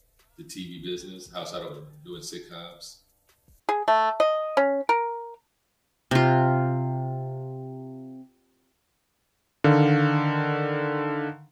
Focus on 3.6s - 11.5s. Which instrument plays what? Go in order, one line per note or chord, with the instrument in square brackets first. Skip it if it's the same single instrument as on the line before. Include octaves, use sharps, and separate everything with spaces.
[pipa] G#4
A3
D#5
C#4
A#4
[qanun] C3 F4
[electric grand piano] D3 D#3 F5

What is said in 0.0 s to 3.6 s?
the TV business, outside of doing sitcoms,